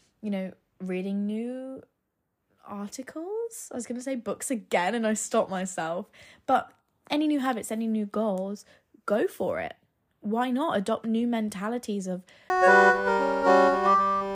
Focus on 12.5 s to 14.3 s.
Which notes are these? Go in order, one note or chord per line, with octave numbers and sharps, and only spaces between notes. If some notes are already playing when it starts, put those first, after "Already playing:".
Already playing: F#4
C#5
G3 B4
G3
A#4
C#4
G3 F#4
G3
G4
G3